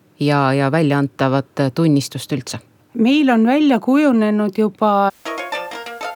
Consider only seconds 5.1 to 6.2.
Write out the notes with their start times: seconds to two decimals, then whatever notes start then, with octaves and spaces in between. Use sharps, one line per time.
5.25 E4 A#4 D#5 C#6
5.38 F4 C#5
5.52 F3 B3 D5 A5
5.71 A#3 F#4 A#4
5.86 A#3
6.01 A4 D#5 F5